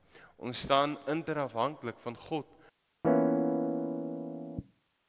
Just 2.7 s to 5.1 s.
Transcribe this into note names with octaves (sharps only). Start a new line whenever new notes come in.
E3 A#3 B3 C#4 E4 F4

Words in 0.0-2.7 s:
Ons staan interafhanklik van God